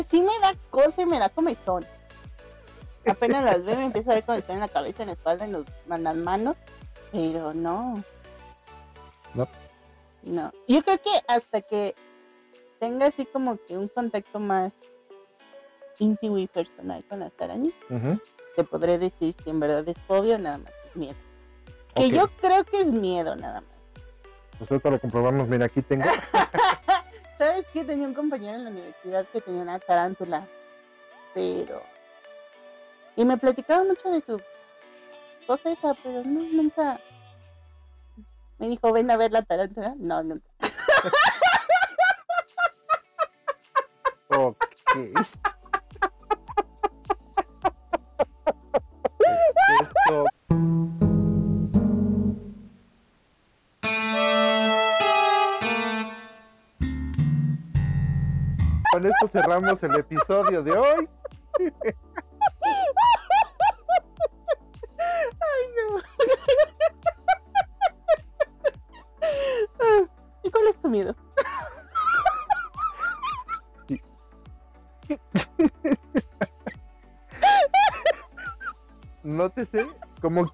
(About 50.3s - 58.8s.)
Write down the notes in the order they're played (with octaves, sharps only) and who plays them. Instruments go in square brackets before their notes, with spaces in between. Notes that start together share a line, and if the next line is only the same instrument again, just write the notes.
[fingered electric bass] E3
G#1 G2 E3 G#3
F#1 G3 G#3 A#3
[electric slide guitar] A3
[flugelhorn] D5 [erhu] E5
[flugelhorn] A4
[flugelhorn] G4 [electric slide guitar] G#4
[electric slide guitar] A3 [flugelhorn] A#3
[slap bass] D2 B3 C4
D3 E3 A#3
F1 G2 D3
A#1 D#2 G#2 G#3